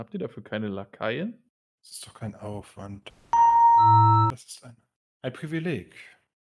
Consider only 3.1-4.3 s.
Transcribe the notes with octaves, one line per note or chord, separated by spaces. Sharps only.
A#5
A2 E6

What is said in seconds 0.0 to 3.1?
Habt ihr dafür keine Lakaien? Das ist doch kein Aufwand.